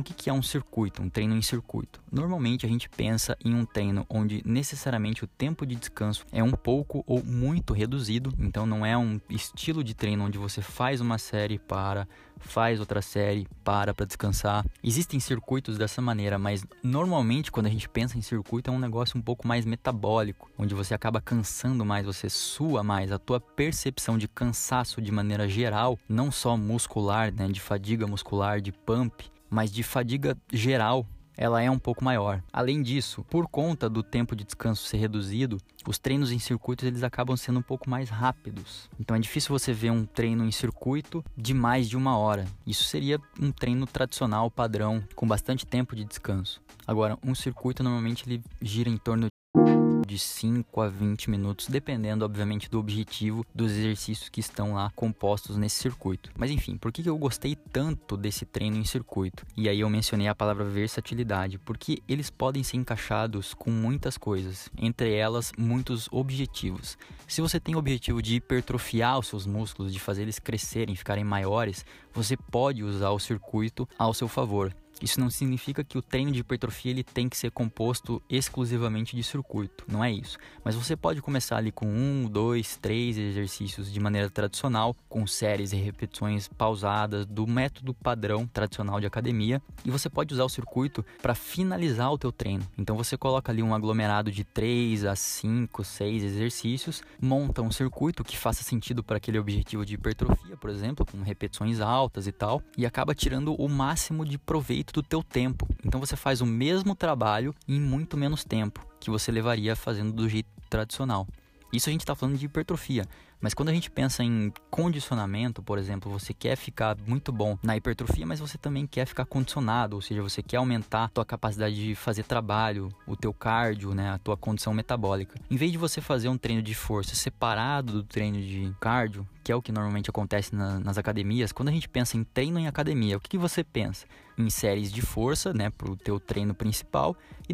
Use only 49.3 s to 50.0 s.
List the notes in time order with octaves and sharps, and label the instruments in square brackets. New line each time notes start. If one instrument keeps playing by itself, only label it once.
[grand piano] D#3 A#3 F4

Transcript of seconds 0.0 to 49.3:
que é um circuito, um treino em circuito? Normalmente a gente pensa em um treino onde necessariamente o tempo de descanso é um pouco ou muito reduzido, então não é um estilo de treino onde você faz uma série para, faz outra série, para para descansar. Existem circuitos dessa maneira, mas normalmente quando a gente pensa em circuito é um negócio um pouco mais metabólico, onde você acaba cansando mais, você sua mais, a tua percepção de cansaço de maneira geral, não só muscular, né, de fadiga muscular, de pump, mas de fadiga geral ela é um pouco maior. Além disso, por conta do tempo de descanso ser reduzido, os treinos em circuitos eles acabam sendo um pouco mais rápidos. Então é difícil você ver um treino em circuito de mais de uma hora. Isso seria um treino tradicional, padrão, com bastante tempo de descanso. Agora, um circuito normalmente ele gira em torno